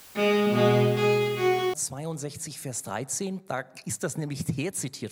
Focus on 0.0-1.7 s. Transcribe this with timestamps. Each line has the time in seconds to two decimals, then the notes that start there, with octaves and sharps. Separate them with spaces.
0.15 G#3
0.50 B2 G#3
0.96 G#4
1.38 F#4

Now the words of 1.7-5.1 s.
62, Vers 13. Da ist das nämlich herzitiert